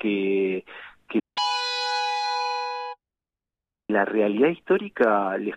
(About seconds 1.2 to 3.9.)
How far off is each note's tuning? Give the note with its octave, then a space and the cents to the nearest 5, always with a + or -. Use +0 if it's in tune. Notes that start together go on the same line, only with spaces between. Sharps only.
B4 +0 G#5 +0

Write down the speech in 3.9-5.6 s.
la realidad histórica les